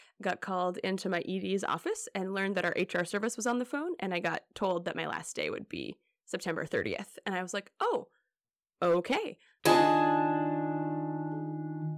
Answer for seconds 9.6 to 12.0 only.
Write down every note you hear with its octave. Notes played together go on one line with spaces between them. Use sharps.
D#3 D4 F4 G#4 D#5 G#5 A5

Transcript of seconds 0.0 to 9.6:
got called into my ED's office and learned that our HR service was on the phone. And I got told that my last day would be September 30th. And I was like, oh, okay.